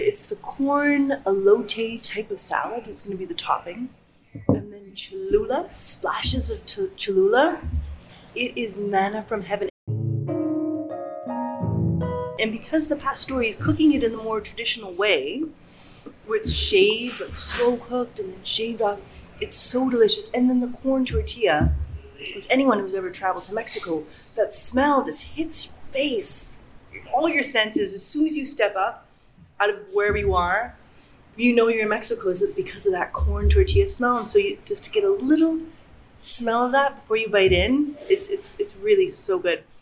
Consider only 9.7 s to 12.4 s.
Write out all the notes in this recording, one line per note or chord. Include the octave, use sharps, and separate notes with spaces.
A2 C#3
D4 D#4 F4 C#5 D#5 E5
C#5 D#5 F5
B3 C#5 D#5 G#5 A#5
F2 A2 C3 E3 F#3
B4 D#5 B5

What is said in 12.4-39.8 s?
And because the pastor is cooking it in the more traditional way, where it's shaved, like slow cooked and then shaved off, it's so delicious. And then the corn tortilla, anyone who's ever traveled to Mexico, that smell just hits your face. All your senses, as soon as you step up out of wherever you are, you know you're in Mexico is because of that corn tortilla smell. And so you just to get a little smell of that before you bite in, it's it's it's really so good.